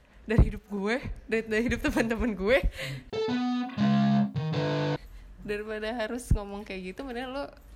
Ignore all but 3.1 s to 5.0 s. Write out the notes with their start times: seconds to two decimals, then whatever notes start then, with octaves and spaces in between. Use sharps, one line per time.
3.13 A4
3.29 B3
3.78 G#3 C#4
4.35 D#3
4.53 D3 B4